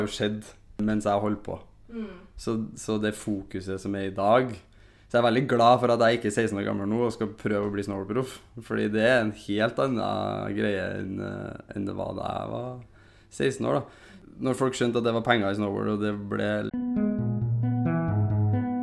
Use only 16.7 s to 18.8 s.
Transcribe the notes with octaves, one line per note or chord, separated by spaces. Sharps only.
B3
G#3
A#2
A#2
B3
E3
G#2
G#2
B3